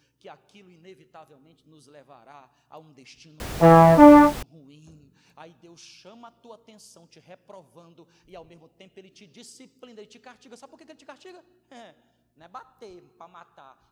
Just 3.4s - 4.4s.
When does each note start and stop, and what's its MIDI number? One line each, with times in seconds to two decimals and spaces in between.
3.61 3.95 52
3.98 4.26 62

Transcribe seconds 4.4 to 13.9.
ruim. Aí Deus chama a tua atenção, te reprovando, e ao mesmo tempo Ele te disciplina, Ele te castiga. Sabe por que Ele te castiga? É, não é bater para matar,